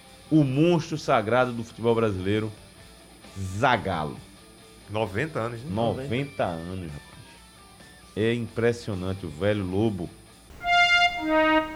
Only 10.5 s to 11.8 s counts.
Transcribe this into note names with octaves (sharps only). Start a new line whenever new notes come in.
F5
D#4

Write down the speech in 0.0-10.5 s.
o monstro sagrado do futebol brasileiro, Zagallo. 90 anos, né? 90 anos, rapaz. É impressionante o velho lobo.